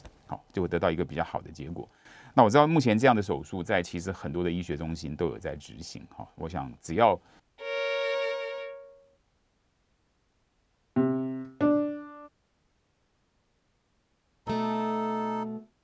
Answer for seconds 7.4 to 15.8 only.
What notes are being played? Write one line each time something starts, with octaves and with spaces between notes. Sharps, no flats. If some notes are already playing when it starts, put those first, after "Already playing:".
A#4 C#5
C3
D4
B2 A3 D#4 A4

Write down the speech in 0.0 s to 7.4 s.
好，就会得到一个比较好的结果。那我知道目前这样的手术在其实很多的医学中心都有在执行。哈，我想只要